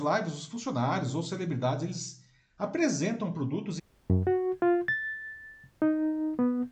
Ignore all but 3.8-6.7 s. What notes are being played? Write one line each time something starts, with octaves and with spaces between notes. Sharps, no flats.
F#2
F#4
F4
A6
D#4
B3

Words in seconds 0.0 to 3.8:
lives os funcionários ou celebridades eles apresentam produtos